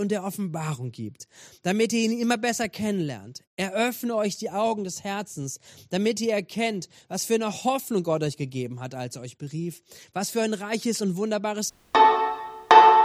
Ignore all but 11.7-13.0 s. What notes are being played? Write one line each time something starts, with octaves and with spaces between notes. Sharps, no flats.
F#4 A4
F#4 A4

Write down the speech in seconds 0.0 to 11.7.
und der Offenbarung gibt, damit ihr ihn immer besser kennenlernt. Eröffne euch die Augen des Herzens, damit ihr erkennt, was für eine Hoffnung Gott euch gegeben hat, als er euch berief, was für ein reiches und wunderbares